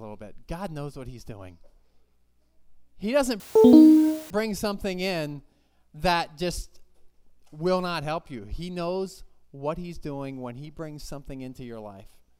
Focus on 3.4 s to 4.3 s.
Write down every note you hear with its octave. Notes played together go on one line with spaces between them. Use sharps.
A4
B3
D#4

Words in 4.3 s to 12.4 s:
bring something in that just will not help you. He knows what He's doing when He brings something into your life.